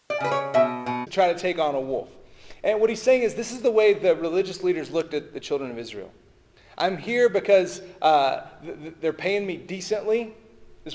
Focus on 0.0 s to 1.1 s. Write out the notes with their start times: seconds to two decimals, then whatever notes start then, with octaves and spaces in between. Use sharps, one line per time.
0.10 D5
0.20 C#3 B4
0.31 C#5
0.54 B2 E5
0.86 B2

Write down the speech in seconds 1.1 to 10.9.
try to take on a wolf. And what he's saying is this is the way the religious leaders looked at the children of Israel. I'm here because uh, they're paying me decently, is